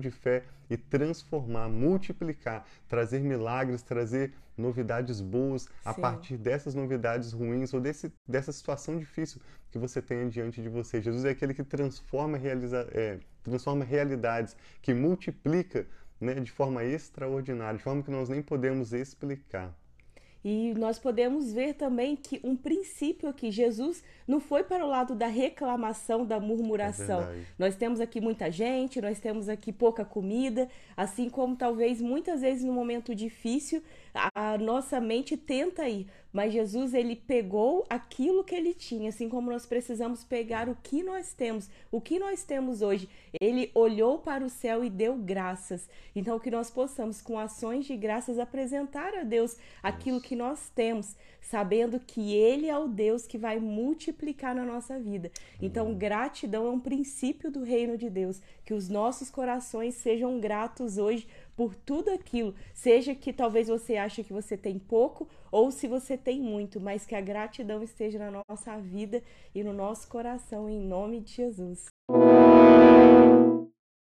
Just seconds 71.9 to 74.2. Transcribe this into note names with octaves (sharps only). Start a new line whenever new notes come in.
B2 A#3 B3 E4